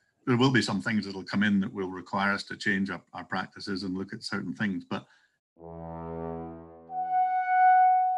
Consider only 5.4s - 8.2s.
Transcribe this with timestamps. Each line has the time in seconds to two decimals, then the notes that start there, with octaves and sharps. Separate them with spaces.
5.59 E2
6.91 F#5